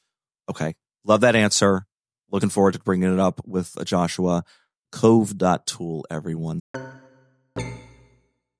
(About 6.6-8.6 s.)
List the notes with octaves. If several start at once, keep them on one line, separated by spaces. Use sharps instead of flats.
C3 F#6
A#1 B2 A5 C7 C#7